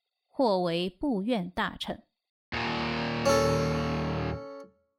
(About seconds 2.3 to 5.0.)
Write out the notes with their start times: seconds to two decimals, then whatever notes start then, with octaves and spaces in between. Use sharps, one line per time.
2.53 D#2 A#2
3.26 C#4 A4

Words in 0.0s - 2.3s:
或为部院大臣，